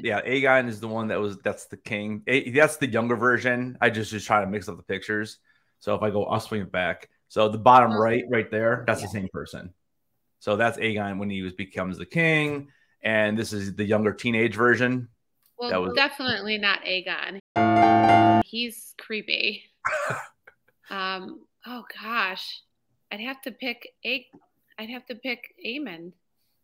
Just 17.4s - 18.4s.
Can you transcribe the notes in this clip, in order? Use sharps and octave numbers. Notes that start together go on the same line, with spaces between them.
A2 F5
F5
A2 G5
G5
A2 F5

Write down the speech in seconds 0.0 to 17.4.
Yeah, Aegon is the one that was. That's the king. A, that's the younger version. I just just try to mix up the pictures. So if I go, I'll swing it back. So the bottom Oh. right, right there, that's Yeah. the same person. So that's Aegon when he was becomes the king, and this is the younger teenage version. Well, That was- definitely not Aegon.